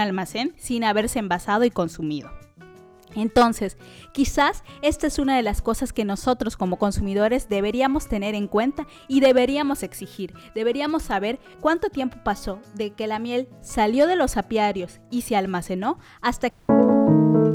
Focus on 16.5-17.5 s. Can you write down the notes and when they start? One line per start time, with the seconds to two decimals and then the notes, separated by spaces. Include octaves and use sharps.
16.69 A3 C#4
16.78 B3
16.88 C#4
17.07 D#3 D#4
17.34 A3